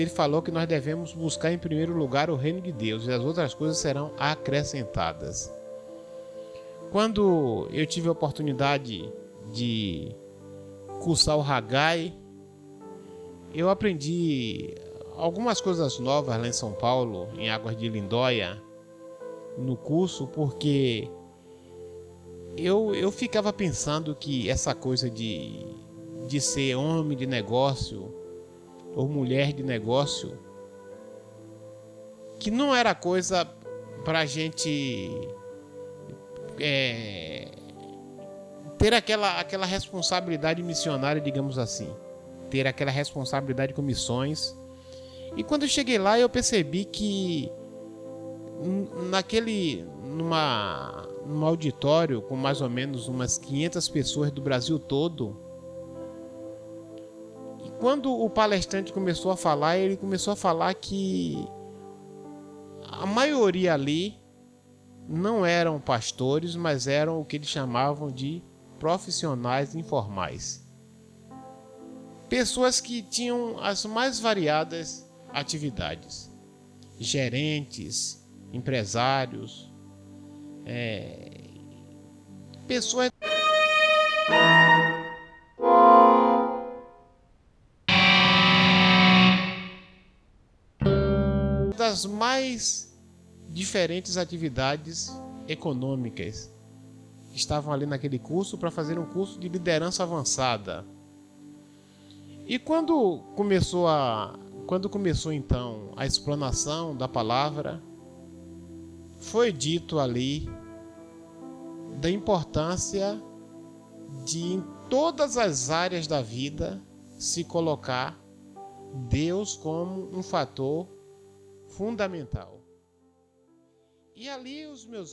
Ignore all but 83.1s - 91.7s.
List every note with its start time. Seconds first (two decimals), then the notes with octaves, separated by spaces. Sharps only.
83.26 D#5
84.30 E3 A#5
85.60 A#3 C4 F4 G#4 A#4 B4
87.89 F#3 G4
90.82 C#2 G3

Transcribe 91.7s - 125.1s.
das mais diferentes atividades econômicas estavam ali naquele curso para fazer um curso de liderança avançada. E quando começou a quando começou então a explanação da palavra, foi dito ali da importância de em todas as áreas da vida se colocar Deus como um fator fundamental. E ali os meus